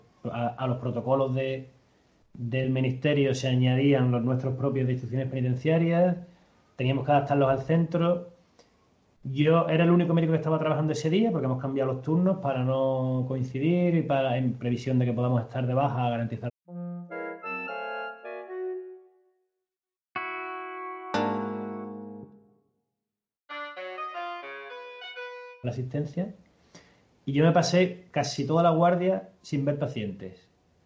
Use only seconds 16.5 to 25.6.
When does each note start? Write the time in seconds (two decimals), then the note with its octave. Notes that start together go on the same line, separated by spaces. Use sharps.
16.68 F3
17.10 G#3 E4 A#4 B4 C#5 F5
17.43 F#2 F#3 C4 A5 E6
17.67 A3 C5 C#5 F5 G#5 F6
18.23 A#3 F#4 D5 E5 G#5
18.47 F#4
20.16 E4 F#4
21.14 G#2 A#3 D4 A#5
23.50 D4
23.77 F#3
23.98 D#5
24.14 F4
24.43 C#3
24.70 B4
25.02 F#5
25.16 B4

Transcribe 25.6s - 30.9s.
la asistencia. Y yo me pasé casi toda la guardia sin ver pacientes,